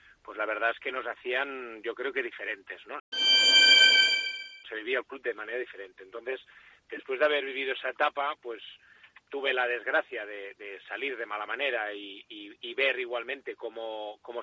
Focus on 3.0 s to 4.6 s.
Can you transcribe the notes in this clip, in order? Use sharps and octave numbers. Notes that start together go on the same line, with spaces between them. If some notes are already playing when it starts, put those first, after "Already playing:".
G6 D7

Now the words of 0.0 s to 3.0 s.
pues la verdad es que nos hacían, yo creo que diferentes, ¿no?